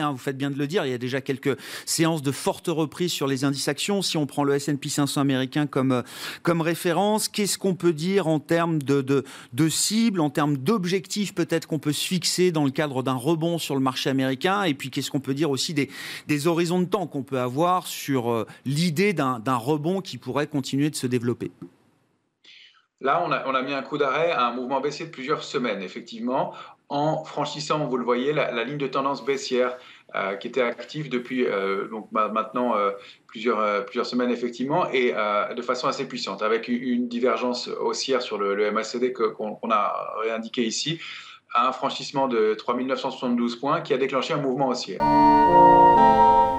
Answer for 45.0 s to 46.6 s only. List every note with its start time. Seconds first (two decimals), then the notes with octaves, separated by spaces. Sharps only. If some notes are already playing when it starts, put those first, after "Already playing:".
Already playing: D3 A3 D4 A#5
45.43 D3 F3 A#3
45.96 A2 A3 C4